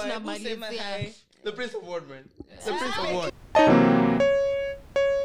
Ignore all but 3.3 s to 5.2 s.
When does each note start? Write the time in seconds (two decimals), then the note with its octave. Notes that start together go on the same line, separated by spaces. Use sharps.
3.55 D#4 C#5 D#5 A5
3.67 C3 E3 F#3 A#3 C4
4.20 C#5
4.96 C#5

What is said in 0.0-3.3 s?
tunamalizia. Hebu sema hi. The prince of what, man? The prince of what?